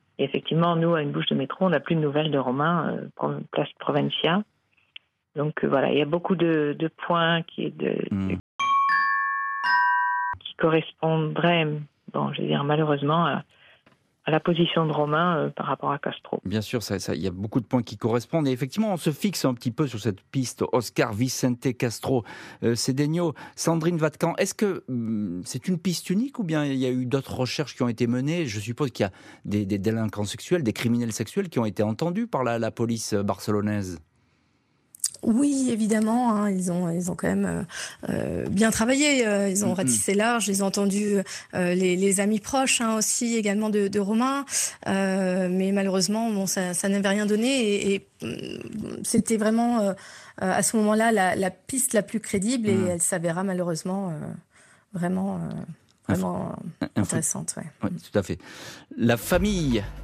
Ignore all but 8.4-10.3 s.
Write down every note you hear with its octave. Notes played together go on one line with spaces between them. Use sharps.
C#6 D7
G#6 A6
B5 G6 A#6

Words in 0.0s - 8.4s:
Et effectivement, nous, à une bouche de métro, on n'a plus de nouvelles de Romain, euh, place Provincia. Donc voilà, il y a beaucoup de, de points qui, de, mmh.